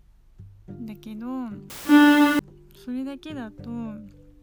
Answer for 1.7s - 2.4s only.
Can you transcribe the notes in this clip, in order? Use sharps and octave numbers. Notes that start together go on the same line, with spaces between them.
D4